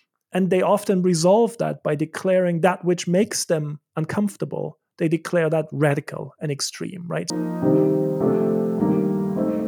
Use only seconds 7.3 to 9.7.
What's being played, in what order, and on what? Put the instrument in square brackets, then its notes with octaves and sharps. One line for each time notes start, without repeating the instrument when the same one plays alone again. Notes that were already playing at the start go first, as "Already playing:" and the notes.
Already playing: [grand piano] F3 A#3 D#4
C3 D#3 G3 C4
C3 F3 A3 D4 A4
G2 D#3 G3 A#3
A3 C4 D#4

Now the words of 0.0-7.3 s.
And they often resolve that by declaring that which makes them uncomfortable. They declare that radical and extreme, right?